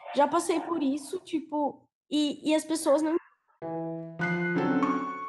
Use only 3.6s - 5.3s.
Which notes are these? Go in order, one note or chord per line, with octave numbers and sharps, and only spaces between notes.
E3
F3 F#6 C7
D3 F#3 C4 C#4 A4
C#6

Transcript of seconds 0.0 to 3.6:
Já passei por isso, tipo, e, e as pessoas não.